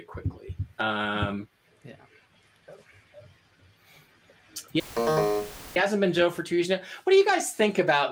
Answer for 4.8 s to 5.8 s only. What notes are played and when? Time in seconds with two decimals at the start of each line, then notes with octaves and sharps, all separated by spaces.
4.97 A#2
5.07 D#3
5.17 G#2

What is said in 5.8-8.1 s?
hasn't been Joe for two years now. What do you guys think about